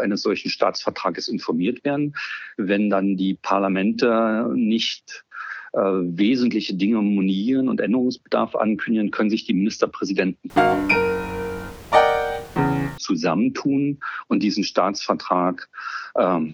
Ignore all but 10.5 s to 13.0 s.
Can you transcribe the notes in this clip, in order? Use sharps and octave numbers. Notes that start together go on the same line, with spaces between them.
G#1 F#4 F5 F6
G2
F#1 A#4 D7 D#7
A#4 D5 D#5 F#5 G5
E2 C#3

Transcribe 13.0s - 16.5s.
zusammentun und diesen Staatsvertrag äh,